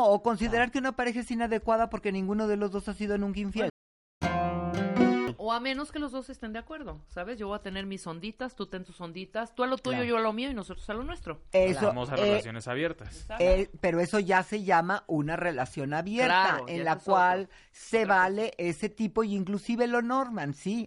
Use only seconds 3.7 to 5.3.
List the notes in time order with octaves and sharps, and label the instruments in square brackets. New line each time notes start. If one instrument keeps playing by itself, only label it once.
[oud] E2 F3 F4
F3 G3
[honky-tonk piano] B3 F#4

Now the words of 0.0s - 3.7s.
o considerar que una pareja es inadecuada porque ninguno de los dos ha sido nunca infiel.